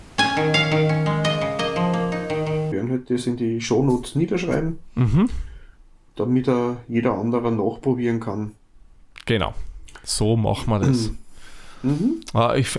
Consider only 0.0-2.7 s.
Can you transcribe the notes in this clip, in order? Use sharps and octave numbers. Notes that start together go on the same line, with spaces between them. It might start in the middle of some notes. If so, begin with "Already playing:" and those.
C#4 G#5
D#3
C#4 F5
D#3
C#4
G#3
C#3 D#5
C#3
A#3 D#5
F3
A#3
D#4
D#3
D#3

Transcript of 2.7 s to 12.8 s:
werden halt das in die Shownotes niederschreiben, Mhm. damit er jeder andere nachprobieren kann. Genau. So machen wir das. Mhm. Ah, ich